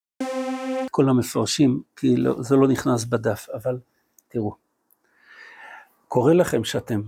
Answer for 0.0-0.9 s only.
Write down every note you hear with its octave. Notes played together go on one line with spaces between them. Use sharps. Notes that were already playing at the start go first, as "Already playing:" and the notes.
C4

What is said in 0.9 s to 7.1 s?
כל המפרשים, כי לא, זה לא נכנס בדף, אבל תראו, קורה לכם שאתם